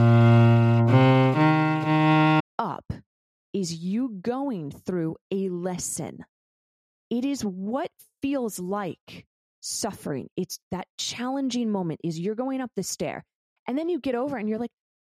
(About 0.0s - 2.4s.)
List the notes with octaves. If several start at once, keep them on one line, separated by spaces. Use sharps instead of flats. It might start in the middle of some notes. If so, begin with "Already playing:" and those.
Already playing: A#2
C3
D#3
D#3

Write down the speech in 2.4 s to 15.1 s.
up is you going through a lesson. It is what feels like suffering. It's that challenging moment is you're going up the stair and then you get over and you're like,